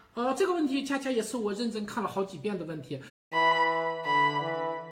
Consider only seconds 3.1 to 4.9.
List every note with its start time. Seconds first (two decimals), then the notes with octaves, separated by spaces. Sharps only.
3.33 E3 B5
4.05 D3 B5
4.41 E3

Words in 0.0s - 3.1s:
呃，这个问题恰恰也是我认真看了好几遍的问题。